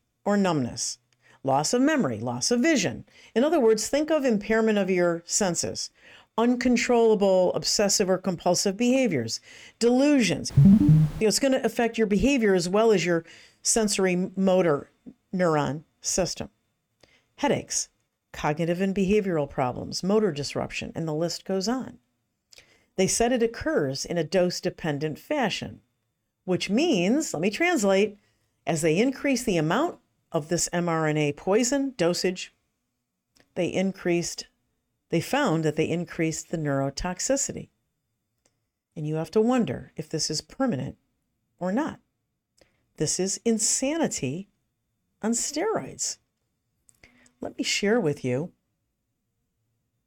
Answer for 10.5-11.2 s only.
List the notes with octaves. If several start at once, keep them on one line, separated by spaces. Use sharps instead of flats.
C#3
G3
A3
D4
D#3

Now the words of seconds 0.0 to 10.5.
or numbness, loss of memory, loss of vision. In other words, think of impairment of your senses, uncontrollable obsessive or compulsive behaviors, delusions.